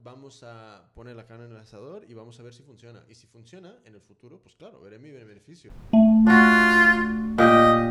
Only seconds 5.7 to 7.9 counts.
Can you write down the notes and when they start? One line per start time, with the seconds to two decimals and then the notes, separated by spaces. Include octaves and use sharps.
5.93 A3
6.27 D4 F4 F#4
7.38 A#2 G4 D#5 G5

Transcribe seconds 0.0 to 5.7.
vamos a poner la carne en el asador y vamos a ver si funciona. Y si funciona, en el futuro, pues claro, veré mi beneficio.